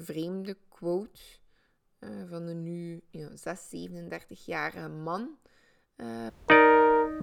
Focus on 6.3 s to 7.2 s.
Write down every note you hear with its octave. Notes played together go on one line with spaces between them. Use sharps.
D#4 A#4 D5